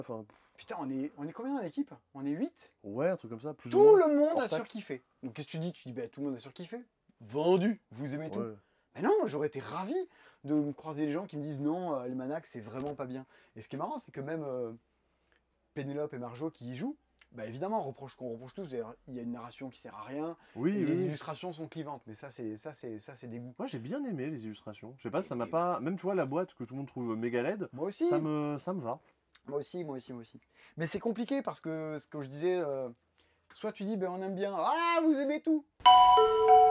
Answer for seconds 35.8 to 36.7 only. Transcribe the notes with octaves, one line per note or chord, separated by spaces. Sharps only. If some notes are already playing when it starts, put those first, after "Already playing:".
F#5 B5
A4
F#5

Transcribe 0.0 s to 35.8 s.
Enfin, Putain, on est, on est combien dans l'équipe? On est 8 ouais, un truc comme ça. Plus Tout le monde a surkiffé. Donc qu'est-ce que tu dis? Tu dis bah, tout le monde a surkiffé. Vendu Vous aimez tout. Mais non, moi j'aurais été ravi de me croiser des gens qui me disent non, euh, Almanac c'est vraiment pas bien. Et ce qui est marrant, c'est que même euh, Pénélope et Marjo qui y jouent, bah évidemment, on reproche qu'on reproche tous. Il y a une narration qui sert à rien, Oui, et oui, les illustrations sont clivantes. Mais ça, c'est ça, c'est ça, c'est des goûts. Moi, j'ai bien aimé les illustrations. Je sais pas, ça m'a pas. Même tu vois la boîte que tout le monde trouve méga laide, Moi aussi. ça me, ça me va. Moi aussi, moi aussi, moi aussi. Mais c'est compliqué parce que ce que je disais, euh, soit tu dis ben on aime bien, ah vous aimez tout,